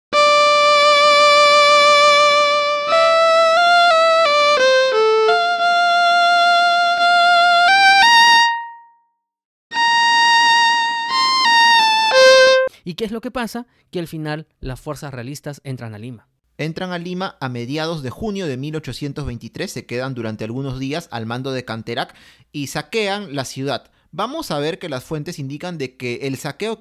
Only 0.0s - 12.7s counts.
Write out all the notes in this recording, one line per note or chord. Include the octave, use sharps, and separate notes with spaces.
D5
E5
F5
E5
D5
C5
A4
F5
F5
F5
G5
A#5
A#5
C6
A#5
A5
C5